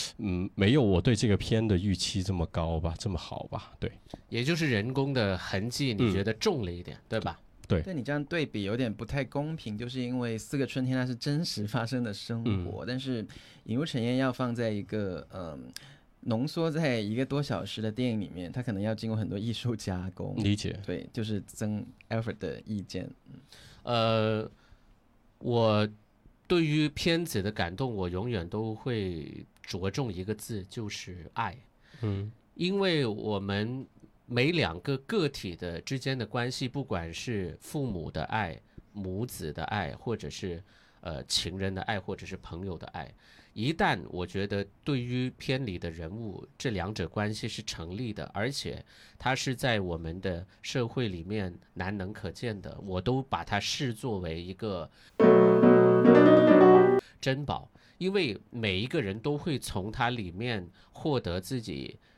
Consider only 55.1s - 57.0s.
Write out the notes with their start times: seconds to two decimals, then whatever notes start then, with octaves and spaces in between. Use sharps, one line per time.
55.20 B2 F#3 A3
55.63 B2 F#3
56.04 B2 F#3 A#3
56.15 D4
56.26 D#4
56.37 D#4
56.47 B2 F#3 D4
56.61 F#4
56.75 G4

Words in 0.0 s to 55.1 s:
嗯，没有我对这个片的预期这么高吧，这么好吧？对，也就是人工的痕迹，你觉得重了一点，对吧？对，对你这样对比有点不太公平，就是因为四个春天它是真实发生的生活，但是引入尘烟要放在一个嗯浓缩在一个多小时的电影里面，它可能要经过很多艺术加工。理解。对，就是增 Alfred 的意见。呃，我对于片子的感动，我永远都会着重一个字，就是爱。嗯因为我们每两个个体的之间的关系，不管是父母的爱、母子的爱，或者是呃情人的爱，或者是朋友的爱，一旦我觉得对于片里的人物，这两者关系是成立的，而且它是在我们的社会里面难能可见的，我都把它视作为一个